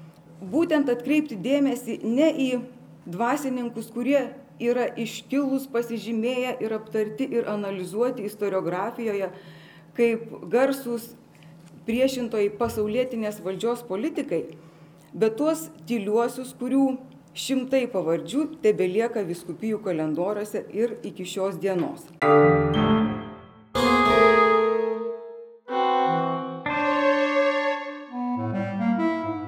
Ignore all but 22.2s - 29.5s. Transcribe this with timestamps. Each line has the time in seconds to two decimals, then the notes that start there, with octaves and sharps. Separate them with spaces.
22.22 D3 G4 F5 D#6 B6
22.42 E2
22.74 F1 A2 G7
23.75 A#3 B3 F#4 G#4 C5
24.05 A3 A4 A#4
25.68 C4 F#4 B4
26.07 E3
26.66 D4 C5 C#5
28.09 B3
28.37 A2
28.52 G3
28.79 A#3
28.98 E4
29.25 G#2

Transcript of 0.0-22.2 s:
Būtent atkreipti dėmesį ne į dvasininkus, kurie yra iškilus, pasižymėję ir aptarti ir analizuoti istoriografijoje kaip garsus priešintojai pasaulietinės valdžios politikai, bet tuos tyliuosius, kurių Šimtai pavardžių tebelieka viskupijų kalendoriuose ir iki šios dienos.